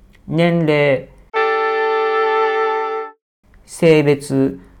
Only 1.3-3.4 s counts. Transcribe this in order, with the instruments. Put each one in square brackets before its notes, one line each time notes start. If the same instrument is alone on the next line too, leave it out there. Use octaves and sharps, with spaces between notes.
[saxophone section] D4 G4 A4